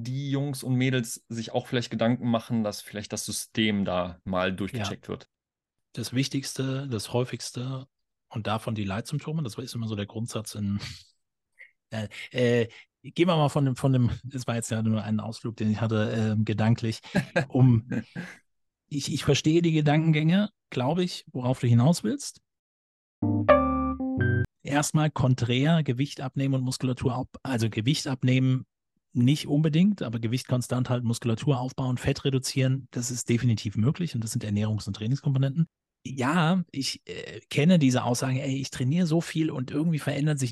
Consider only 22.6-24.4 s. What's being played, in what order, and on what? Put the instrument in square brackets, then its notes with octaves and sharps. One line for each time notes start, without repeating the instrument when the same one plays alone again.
[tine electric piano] G#2 A#3 D4
[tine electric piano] D2 C4 D6 [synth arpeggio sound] C#5 D5
[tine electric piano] C4
G2 B2 G6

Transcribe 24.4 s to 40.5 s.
erstmal konträr Gewicht abnehmen und Muskulatur ab, also Gewicht abnehmen nicht unbedingt, aber Gewicht konstant halten, Muskulatur aufbauen, Fett reduzieren, das ist definitiv möglich und das sind Ernährungs- und Trainingskomponenten. Ja, ich äh, kenne diese Aussagen, ey, ich trainiere so viel und irgendwie verändert sich